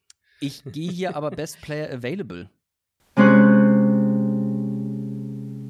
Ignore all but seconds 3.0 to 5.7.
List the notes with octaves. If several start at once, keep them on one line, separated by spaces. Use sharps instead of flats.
C3 G#3 C#4 C5 C#5 F#6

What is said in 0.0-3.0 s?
Ich gehe hier aber Best Player Available.